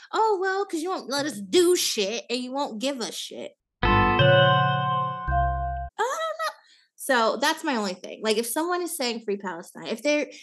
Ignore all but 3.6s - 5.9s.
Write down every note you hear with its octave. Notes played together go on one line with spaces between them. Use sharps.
G#1 G2 B3 F4 A4 C6
A#2 C#3 F3 C5 C#5 F#5 F#6
C6
C2 F5 G6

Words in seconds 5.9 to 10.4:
Oh, I don't know. So that's my only thing. Like, if someone is saying free Palestine, if they're